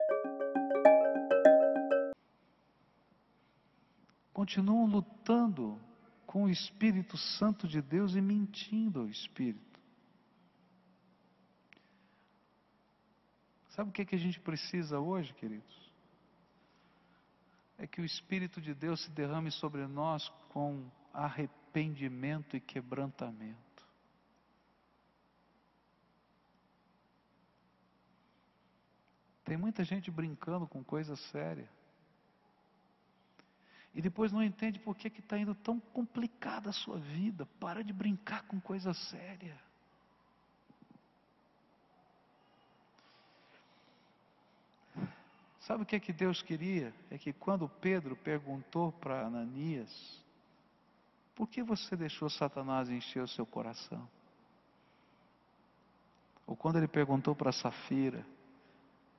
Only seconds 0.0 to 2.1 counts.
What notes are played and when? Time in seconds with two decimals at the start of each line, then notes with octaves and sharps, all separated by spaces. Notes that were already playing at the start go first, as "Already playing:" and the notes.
Already playing: D#5
0.09 G#4 C#5
0.24 C#4
0.40 G#4 C#5
0.55 C#4
0.70 G#4 C#5
0.85 C#4 D#5 G#5
1.01 A#4 C#5
1.15 C#4
1.31 A#4 C#5
1.45 C#4 D#5
1.60 A#4 C#5
1.76 C#4
1.91 A#4 C#5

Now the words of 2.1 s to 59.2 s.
continuam lutando com o Espírito Santo de Deus e mentindo ao Espírito. Sabe o que, é que a gente precisa hoje, queridos? É que o Espírito de Deus se derrame sobre nós com arrependimento e quebrantamento. Tem muita gente brincando com coisa séria e depois não entende por que está indo tão complicada a sua vida. Para de brincar com coisa séria. Sabe o que é que Deus queria? É que quando Pedro perguntou para Ananias, por que você deixou Satanás encher o seu coração? Ou quando ele perguntou para Safira,